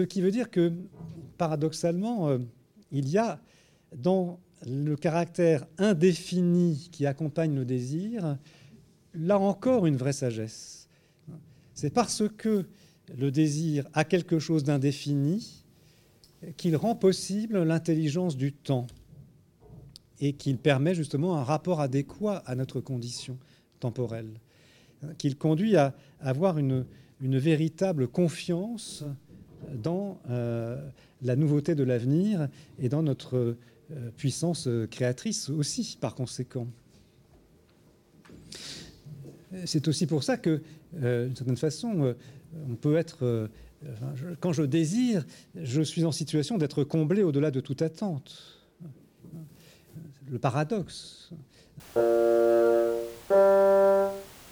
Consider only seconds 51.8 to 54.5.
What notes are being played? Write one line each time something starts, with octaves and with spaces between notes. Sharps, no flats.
A#2
G3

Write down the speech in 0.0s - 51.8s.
qui veut dire que, paradoxalement, euh, il y a dans le caractère indéfini qui accompagne le désir, là encore une vraie sagesse. C'est parce que le désir a quelque chose d'indéfini qu'il rend possible l'intelligence du temps et qu'il permet justement un rapport adéquat à notre condition temporelle, qu'il conduit à avoir une, véritable confiance dans euh, la nouveauté de l'avenir et dans notre euh, puissance créatrice aussi, par conséquent. C'est aussi pour ça que, euh, d'une certaine façon, on peut être... quand je désire, je suis en situation d'être comblé au-delà de toute attente. Le paradoxe.